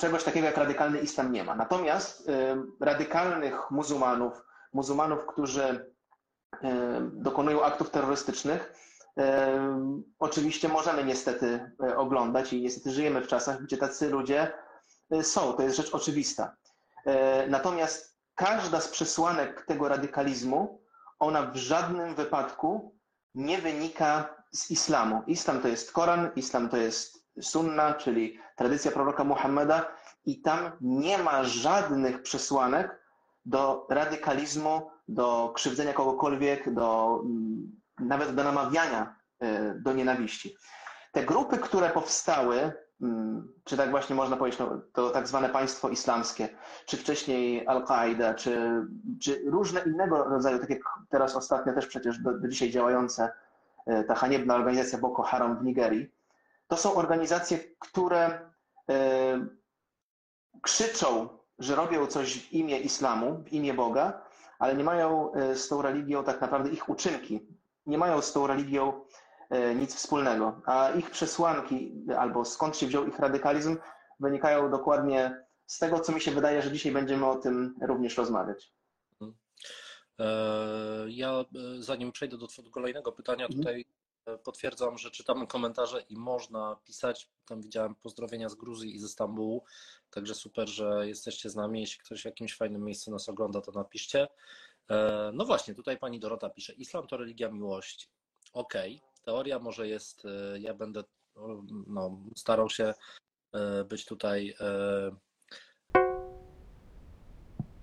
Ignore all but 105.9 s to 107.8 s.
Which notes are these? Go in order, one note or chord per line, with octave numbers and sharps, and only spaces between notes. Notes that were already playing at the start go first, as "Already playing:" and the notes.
F#4 C5